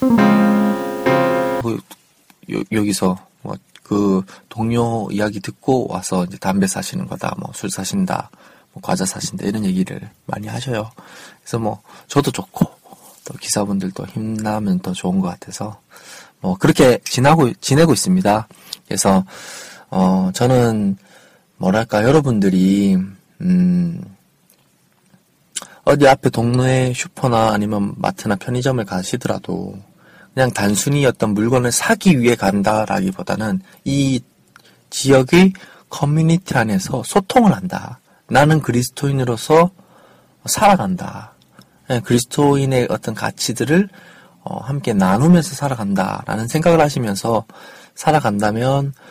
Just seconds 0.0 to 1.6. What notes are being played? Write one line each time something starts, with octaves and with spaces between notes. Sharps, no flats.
C4
A#3
C#3 F3 G#3 C4
C#3 F3 C4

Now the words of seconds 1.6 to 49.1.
그, 여, 여기서 뭐 그 동료 이야기 듣고 와서 이제 담배 사시는 거다, 뭐 술 사신다, 뭐 과자 사신다 이런 얘기를 많이 하셔요. 그래서 뭐 저도 좋고 또 기사분들도 힘나면 더 좋은 것 같아서 뭐 그렇게 지나고 지내고 있습니다. 그래서 어 저는 뭐랄까 여러분들이 음 어디 앞에 동네 슈퍼나 아니면 마트나 편의점을 가시더라도 그냥 단순히 어떤 물건을 사기 위해 간다라기보다는 이 지역의 커뮤니티 안에서 소통을 한다. 나는 그리스도인으로서 살아간다. 예, 그리스도인의 어떤 가치들을 어, 함께 나누면서 살아간다라는 생각을 하시면서 살아간다면